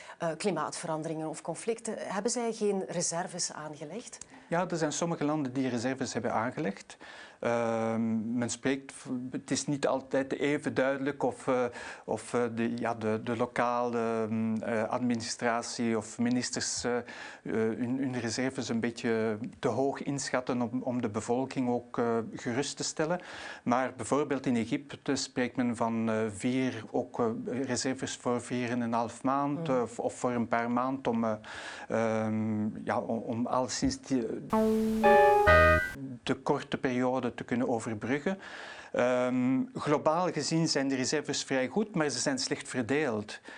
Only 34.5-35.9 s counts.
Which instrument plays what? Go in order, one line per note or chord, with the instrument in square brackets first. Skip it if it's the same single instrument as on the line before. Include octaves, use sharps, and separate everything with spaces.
[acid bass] A3
[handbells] G4 G#4 G#5 [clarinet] D5
[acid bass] E2 [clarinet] D#5 [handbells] F#6 G6 B6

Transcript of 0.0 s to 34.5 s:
uh, klimaatveranderingen of conflicten. Hebben zij geen reserves aangelegd? Ja, er zijn sommige landen die reserves hebben aangelegd. Uh, men spreekt, het is niet altijd even duidelijk of, uh, of uh, de, ja, de, de lokale uh, administratie of ministers hun, hun, reserves een beetje te hoog inschatten om, om de bevolking ook gerust te stellen. Maar bijvoorbeeld in Egypte spreekt men van vier ook, reserves voor vier en een half maand mm. of, of, voor een paar maanden om, um, ja, om, om al sinds die,